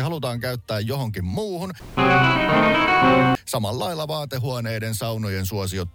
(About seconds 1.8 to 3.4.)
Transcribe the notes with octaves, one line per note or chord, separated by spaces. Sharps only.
C3 F#3 C4 G#4
F#4
E4
D#4
D#3 A3 C4 D#4
D#4
E4
F#4
C3 F#3 C4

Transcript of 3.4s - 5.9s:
Samalla lailla vaatehuoneiden, saunojen suosiot